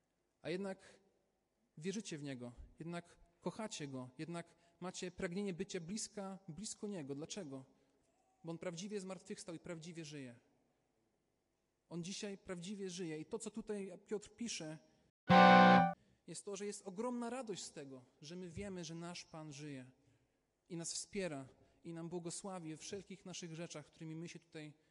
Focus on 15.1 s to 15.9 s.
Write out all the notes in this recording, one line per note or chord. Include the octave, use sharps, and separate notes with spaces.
F#3 B3 C5 D5 F#5 G5